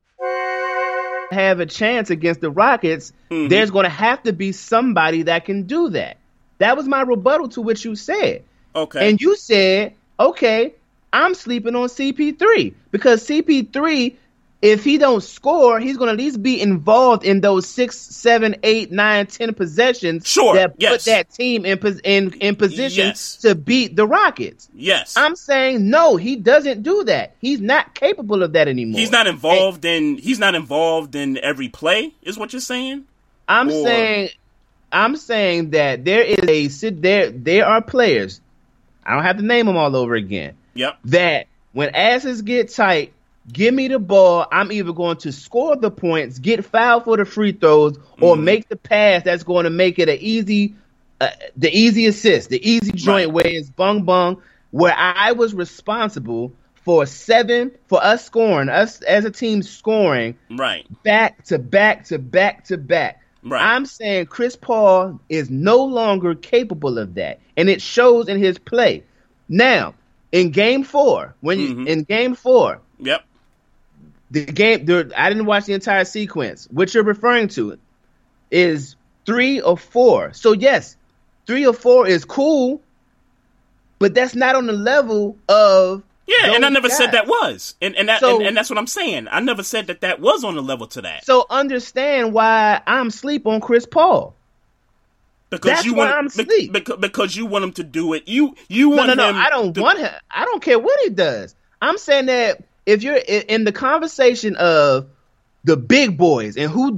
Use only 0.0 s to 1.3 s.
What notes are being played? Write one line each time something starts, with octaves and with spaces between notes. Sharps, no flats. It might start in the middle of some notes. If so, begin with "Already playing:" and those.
F#4 C5 F#5